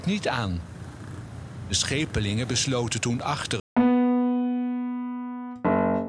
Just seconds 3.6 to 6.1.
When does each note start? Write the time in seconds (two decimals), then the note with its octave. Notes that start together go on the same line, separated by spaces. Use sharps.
3.76 B3
5.65 F#1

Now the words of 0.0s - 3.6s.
niet aan. De schepelingen besloten toen achter